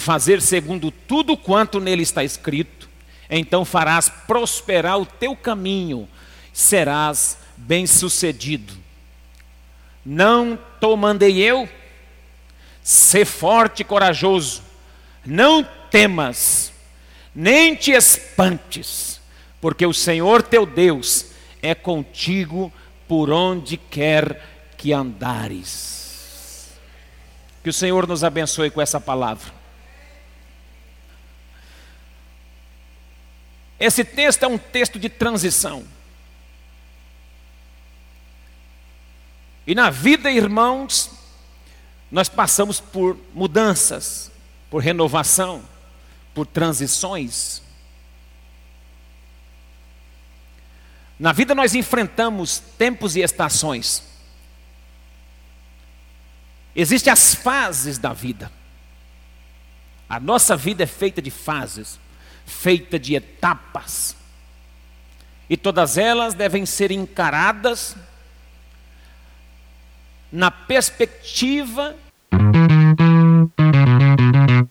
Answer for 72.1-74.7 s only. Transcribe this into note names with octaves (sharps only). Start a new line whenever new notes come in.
F#2
G#2
E3
D#3
E3
D#3
C#3
B2
C#3
B2
C#3
B2